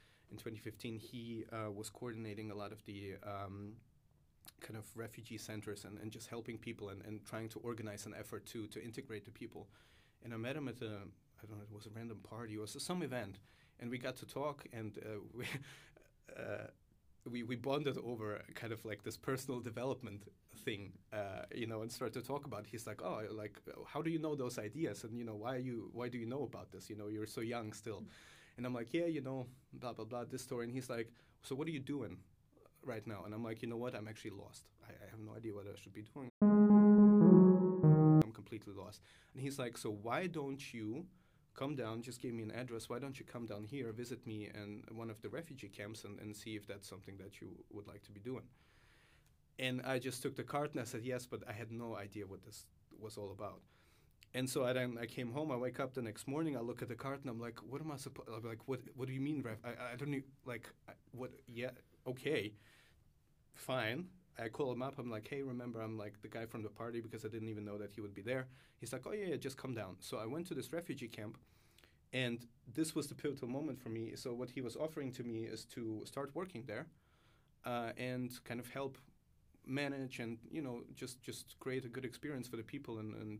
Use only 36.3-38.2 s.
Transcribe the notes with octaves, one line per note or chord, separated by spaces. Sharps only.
G#3
G#3
G#3
E3
F#3
D#3